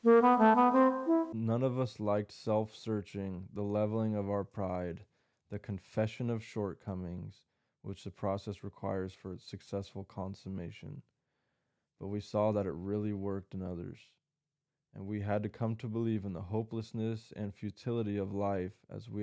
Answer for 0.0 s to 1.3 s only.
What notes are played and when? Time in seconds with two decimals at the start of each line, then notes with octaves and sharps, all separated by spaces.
0.04 A#3
0.22 B3
0.39 A3
0.56 B3
0.73 C4
1.06 E4